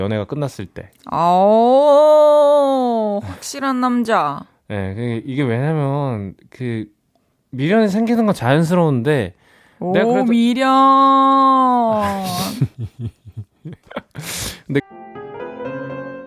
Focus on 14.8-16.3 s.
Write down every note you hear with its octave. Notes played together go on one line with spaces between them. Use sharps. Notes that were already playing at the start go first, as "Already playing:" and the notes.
Already playing: G4
F3 A3
D3 G#4
A#4
F3 A3 C4 B4
B4
C#3 C5
F#3 A#3 C#4 C5